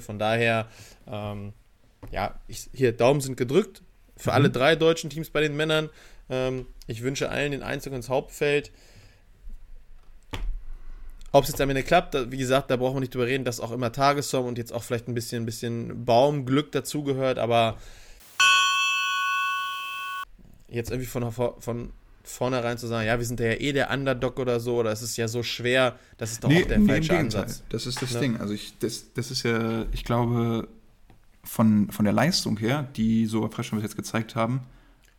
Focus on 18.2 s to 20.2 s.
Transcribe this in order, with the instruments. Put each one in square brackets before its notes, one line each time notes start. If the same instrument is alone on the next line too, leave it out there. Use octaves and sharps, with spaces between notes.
[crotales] C#6 F#6 E7 F#7 G7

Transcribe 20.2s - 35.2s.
jetzt irgendwie von, von vornherein zu sagen, ja, wir sind ja eh der Underdog oder so, oder es ist ja so schwer, das ist doch nee, auch der nee, falsche Ansatz. Das ist das ne? Ding. Also ich, das, das ist ja, ich glaube, von, von der Leistung her, die so Freshmen bis jetzt gezeigt haben,